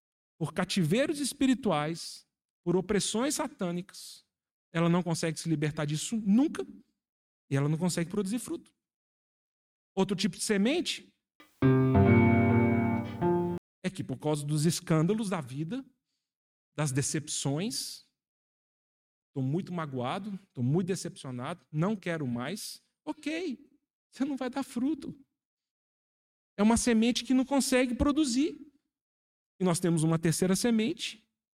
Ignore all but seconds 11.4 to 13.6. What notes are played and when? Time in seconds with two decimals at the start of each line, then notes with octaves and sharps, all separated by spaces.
11.62 C3
11.94 G2
12.06 A#2
12.49 A#2
13.21 F3